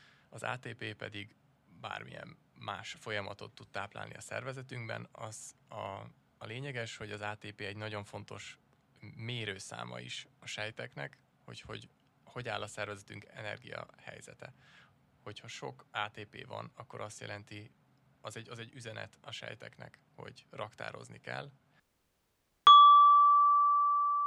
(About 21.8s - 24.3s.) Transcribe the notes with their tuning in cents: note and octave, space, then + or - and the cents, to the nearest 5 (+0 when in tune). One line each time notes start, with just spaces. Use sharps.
D6 -20